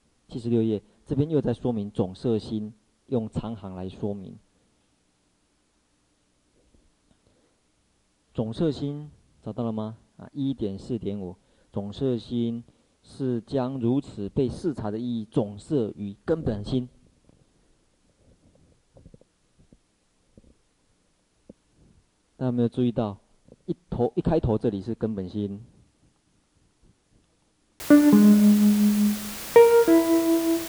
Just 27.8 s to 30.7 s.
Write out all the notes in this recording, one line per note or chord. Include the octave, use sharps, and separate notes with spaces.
D4
G#3
A#4
E4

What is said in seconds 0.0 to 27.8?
七十六页这边又在说明总色心，用长行来说明。总色心找到了吗？啊，一点四点五，总色心是将如此被视察的意义总色与根本心。大家有没有注意到，一头一开头这里是根本心，